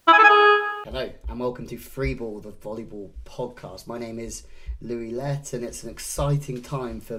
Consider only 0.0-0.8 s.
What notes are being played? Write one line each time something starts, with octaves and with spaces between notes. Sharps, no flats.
E4
G#5
A4
G#5
G#4